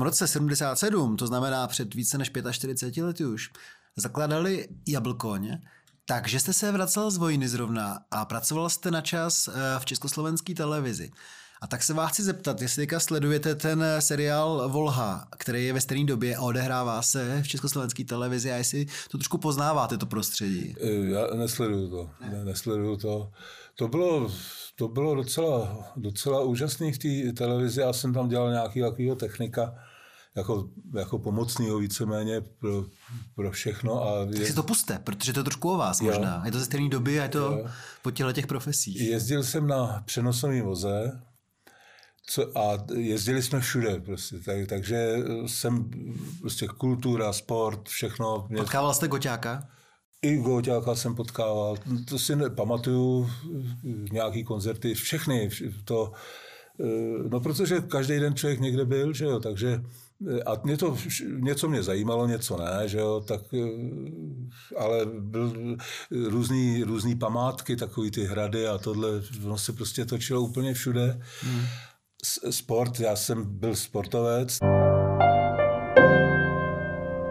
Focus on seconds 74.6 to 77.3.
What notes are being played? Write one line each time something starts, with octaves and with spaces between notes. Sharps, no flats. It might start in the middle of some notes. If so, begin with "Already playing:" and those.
Already playing: G1 G2 D3 G3 D5
D5
F5
D5
F2 D3 G3 C5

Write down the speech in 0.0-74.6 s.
roce 77, to znamená před více než 45 lety už, zakladali jablkoň, takže jste se vracel z vojny zrovna a pracoval jste na čas v československé televizi. A tak se vás chci zeptat, jestli teďka sledujete ten seriál Volha, který je ve stejné době a odehrává se v československé televizi a jestli to trošku poznáváte, to prostředí. E, já nesleduju to. Ne, nesleduju to. To bylo, to bylo docela, docela úžasný v té televizi. Já jsem tam dělal nějaký takového technika, jako, jako pomocného víceméně pro, pro všechno. A tak je... si to puste, protože to je trošku o vás jo. možná. Je to ze stejné doby a je to jo. po těchto těch profesích. Jezdil jsem na přenosový voze, co, a jezdili jsme všude prostě, tak, takže jsem prostě kultura, sport, všechno. Potkával jste Goťáka? I Góťáka jsem potkával, to si nepamatuju, nějaký koncerty, všechny, to, eh, no protože každý den člověk někde byl, že jo, takže eh, a mě to, něco mě zajímalo, něco ne, že jo, tak, eh, ale byl různý, různý památky, takový ty hrady a tohle, ono se prostě točilo úplně všude. Hmm sport, já jsem byl sportovec.